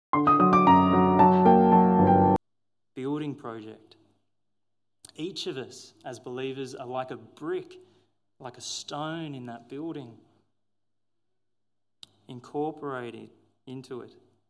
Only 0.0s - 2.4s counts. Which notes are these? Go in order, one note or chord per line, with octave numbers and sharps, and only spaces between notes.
D3 C6
D#6
F#3 D#6
D6
F#2 A#5
F#3
F#3 A5
A#3 G5
F#3 A5
G1
G5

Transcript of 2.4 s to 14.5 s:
building project. Each of us as believers are like a brick, like a stone in that building, incorporated into it.